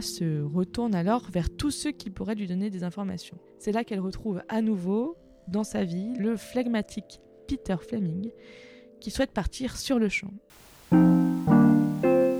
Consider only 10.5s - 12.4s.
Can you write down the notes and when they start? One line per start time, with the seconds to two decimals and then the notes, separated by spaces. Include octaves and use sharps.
10.92 F3 C4 D#4
11.47 D#3 G3 A#3 D4
12.03 C4 F4 C5